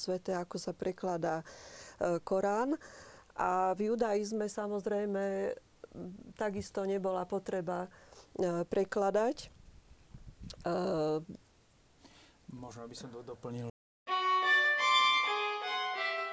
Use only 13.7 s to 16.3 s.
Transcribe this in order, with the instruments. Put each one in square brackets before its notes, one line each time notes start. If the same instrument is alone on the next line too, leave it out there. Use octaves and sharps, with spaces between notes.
[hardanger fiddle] F#4
D5
C6 D6
G#4
F#5 C6
G4 E5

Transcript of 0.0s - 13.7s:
svete, ako sa prekladá e, Korán. A v judaizme samozrejme takisto nebola potreba e, prekladať. E, Možno by som to doplnil,